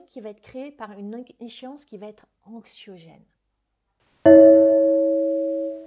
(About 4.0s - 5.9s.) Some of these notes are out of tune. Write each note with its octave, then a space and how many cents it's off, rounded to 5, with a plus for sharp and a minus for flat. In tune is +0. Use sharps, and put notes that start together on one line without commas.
E4 -30 C#5 +0 E5 -10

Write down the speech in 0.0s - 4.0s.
qui va être créée par une échéance qui va être anxiogène.